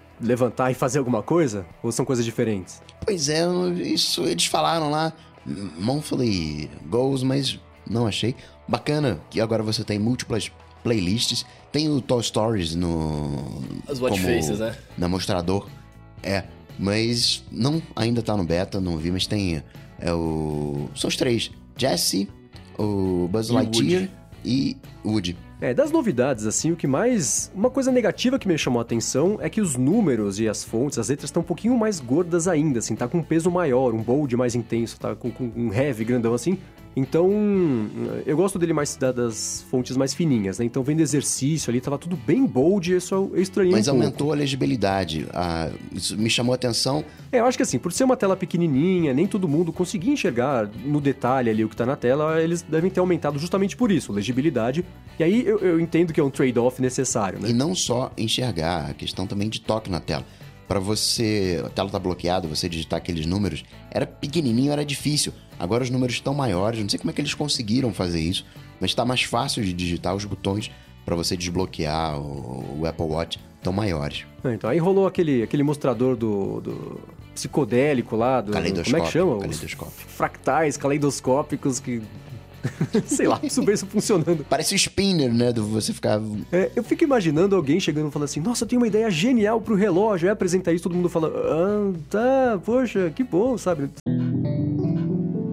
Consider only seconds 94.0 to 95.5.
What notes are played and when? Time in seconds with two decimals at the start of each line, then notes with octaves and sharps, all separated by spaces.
94.06 B2 E3 B3
94.32 G2
94.45 D3 D4
94.57 G2
94.79 F#4
94.83 E3 F#3 E4
95.09 F#3
95.35 A3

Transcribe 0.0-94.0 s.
levantar e fazer alguma coisa? Ou são coisas diferentes? Pois é, isso eles falaram lá, monthly goals, mas não achei. Bacana que agora você tem múltiplas playlists, tem o Toy Stories no As watch faces, né? Na mostrador. É, mas não ainda tá no beta, não vi, mas tem é o são os três, Jesse, o Buzz Lightyear. E Woody. É, das novidades, assim, o que mais. Uma coisa negativa que me chamou a atenção é que os números e as fontes, as letras estão um pouquinho mais gordas ainda, assim, tá com um peso maior, um bold mais intenso, tá com, com um heavy grandão assim. Então, eu gosto dele mais da- das fontes mais fininhas, né? Então, vendo exercício ali, tava tudo bem bold, isso eu estranhei Mas um pouco. aumentou a legibilidade. a- isso me chamou a atenção. É, eu acho que assim, por ser uma tela pequenininha, nem todo mundo conseguia enxergar no detalhe ali o que tá na tela, eles devem ter aumentado justamente por isso, legibilidade. E aí eu, eu entendo que é um trade-off necessário, né? E não só enxergar, a questão também de toque na tela. Pra você, a tela tá bloqueada, você digitar aqueles números, era pequenininho, era difícil. Agora os números estão maiores, não sei como é que eles conseguiram fazer isso, mas tá mais fácil de digitar os botões pra você desbloquear o, o Apple Watch, estão maiores. Ah, Então, aí rolou aquele, aquele mostrador do, do psicodélico lá, do, como é que chama? Os fractais, caleidoscópicos que... Sei lá, super isso funcionando. Parece o spinner, né, do você ficar... É, eu fico imaginando alguém chegando e falando assim, nossa, eu tenho uma ideia genial pro relógio, aí apresentar isso, todo mundo fala, ah, tá, poxa, que bom, sabe?